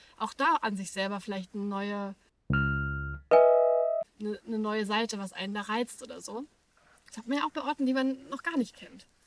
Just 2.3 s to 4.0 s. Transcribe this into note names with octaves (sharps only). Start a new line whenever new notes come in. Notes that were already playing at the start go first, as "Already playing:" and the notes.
C#2 F6
B4 D#5 E5 G#5